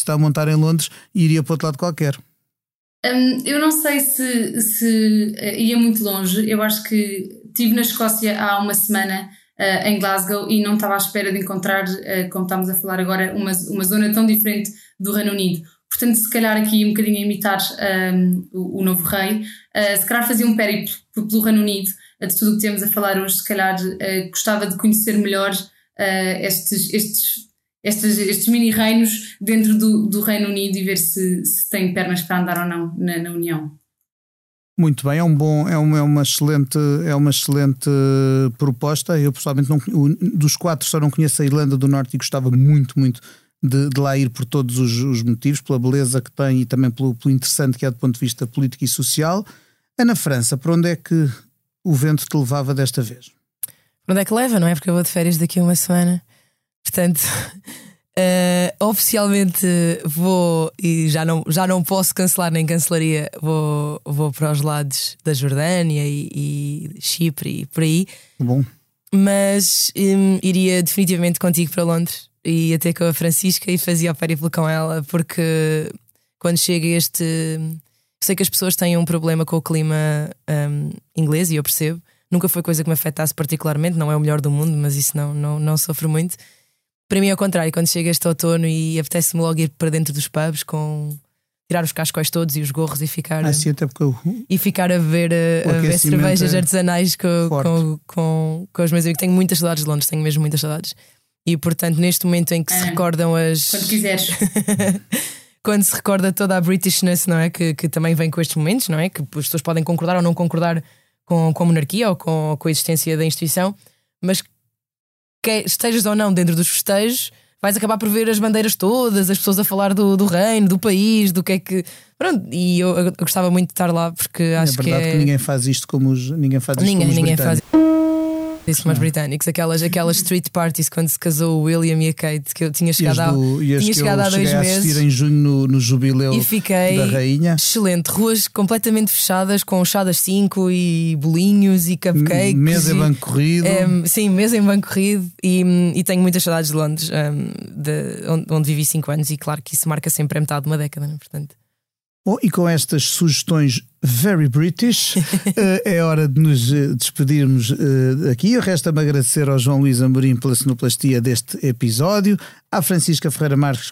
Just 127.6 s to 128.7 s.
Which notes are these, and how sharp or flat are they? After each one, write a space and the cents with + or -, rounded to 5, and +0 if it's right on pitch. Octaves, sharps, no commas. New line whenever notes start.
D#4 +40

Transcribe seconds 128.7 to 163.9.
isso como os é? britânicos. Aquelas, aquelas street parties quando se casou o William e a Kate, que eu tinha chegado, há, tinha chegado há dois assistir meses. em junho no, no jubileu E fiquei da rainha. excelente. Ruas completamente fechadas, com chá das 5 e bolinhos e cupcakes. Mesa em banco corrido. Um, sim, mesa em banco corrido e, e tenho muitas saudades de Londres, um, de- onde, onde vivi 5 anos, e claro que isso marca sempre a metade de uma década, né? portanto. Bom, e com estas sugestões very British, eh, é hora de nos eh, despedirmos eh, aqui. Resta-me agradecer ao João Luís Amorim pela sonoplastia deste episódio, à Francisca Ferreira Marques,